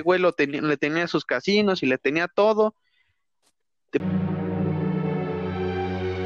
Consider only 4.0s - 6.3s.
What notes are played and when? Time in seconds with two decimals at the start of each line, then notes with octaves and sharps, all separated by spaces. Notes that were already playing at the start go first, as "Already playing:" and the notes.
Already playing: G2 D#3 F#3
4.47 A4
4.89 F#2 F#3
5.32 G5
5.76 F#5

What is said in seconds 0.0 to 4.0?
güey lo le tenía sus casinos y le tenía todo. Y